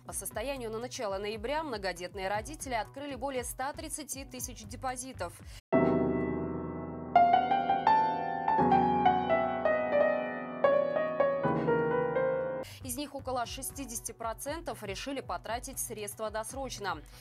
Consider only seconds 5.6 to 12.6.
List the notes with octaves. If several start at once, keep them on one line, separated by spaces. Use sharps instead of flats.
E1 E2 C3 D#3 F#3 E5
F5
F#5
G5
G5
A5
A5
E2 C#3 F#3 G#5
G5
G#5
F#5
E5
D#5
D5
D#5
C#5
D5
D#5
C#5
D#2 C#3 E3 B4
A#4
B4
C5